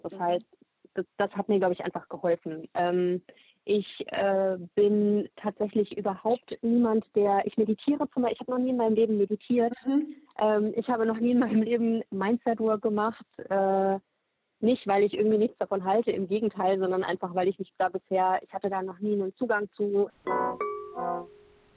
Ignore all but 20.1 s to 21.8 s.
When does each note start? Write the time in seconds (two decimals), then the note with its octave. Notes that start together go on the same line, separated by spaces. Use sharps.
20.27 F2 D3 F#3 B3 F#4
20.61 G#4
20.94 F3 B3 F4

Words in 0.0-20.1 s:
Das mhm. heißt, das, das, hat mir, glaube ich, einfach geholfen. Ähm, ich äh, bin tatsächlich überhaupt niemand, der, ich meditiere zum Beispiel, ich habe noch nie in meinem Leben meditiert. Mhm. Ähm, ich habe noch nie in meinem Leben Mindset-Work gemacht. Äh, nicht, weil ich irgendwie nichts davon halte, im Gegenteil, sondern einfach, weil ich mich da bisher, ich hatte da noch nie einen Zugang zu.